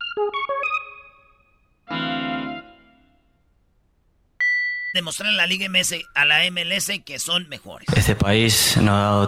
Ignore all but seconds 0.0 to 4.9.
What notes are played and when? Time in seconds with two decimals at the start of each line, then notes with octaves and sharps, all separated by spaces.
0.01 F6
0.17 G#4
0.34 C#6
0.49 C#5
0.63 D#6
1.90 D2 E3 C4 F5
4.41 B6